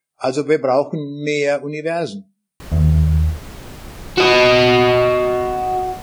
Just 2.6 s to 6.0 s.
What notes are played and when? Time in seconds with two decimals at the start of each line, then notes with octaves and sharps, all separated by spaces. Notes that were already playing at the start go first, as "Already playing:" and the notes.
2.72 D#2
4.18 F#4 D#5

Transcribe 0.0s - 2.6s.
Also wir brauchen mehr Universen.